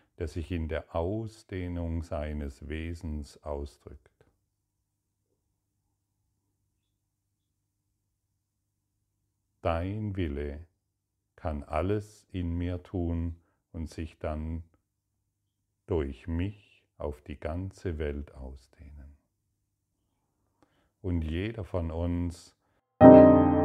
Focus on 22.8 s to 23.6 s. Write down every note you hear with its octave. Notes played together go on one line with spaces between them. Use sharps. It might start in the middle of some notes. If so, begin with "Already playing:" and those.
F2 D3 G3 C4 D#4 D#5